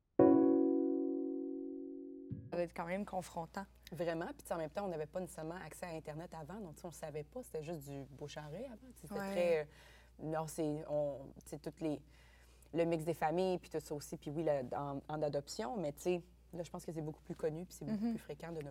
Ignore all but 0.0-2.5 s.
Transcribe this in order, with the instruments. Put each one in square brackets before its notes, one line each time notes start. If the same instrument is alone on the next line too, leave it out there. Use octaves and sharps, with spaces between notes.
[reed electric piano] C#4 E4 F#4 B4 C#5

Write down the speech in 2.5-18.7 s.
doit être quand même confrontant. Vraiment. Puis en même temps, on n'avait pas nécessairement accès à Internet avant, donc on ne savait pas. C'était juste du bouche-à-oreille avant. tu sais, C'était Ouais. très. euh, non, c'est. toutes les. Le mix des familles, puis tout ça aussi. Puis oui, en, en adoption, mais tu sais, là, je pense que c'est beaucoup plus connu, puis c'est beaucoup plus fréquent de ne